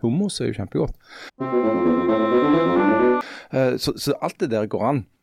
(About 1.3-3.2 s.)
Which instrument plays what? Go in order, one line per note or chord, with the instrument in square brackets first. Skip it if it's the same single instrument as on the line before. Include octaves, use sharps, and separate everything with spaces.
[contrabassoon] C3 [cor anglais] C4
[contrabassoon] B2
A2
F2
E2
F2
[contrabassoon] A2 [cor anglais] C4
[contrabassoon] A2
B2
D3
E3
F2
[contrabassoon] G2 [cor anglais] D4
[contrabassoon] A2
B2